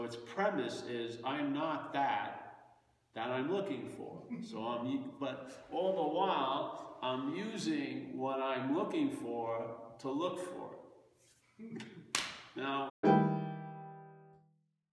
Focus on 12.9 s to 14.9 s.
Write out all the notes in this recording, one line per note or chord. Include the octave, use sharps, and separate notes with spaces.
D#3 G3 E4 B4 G5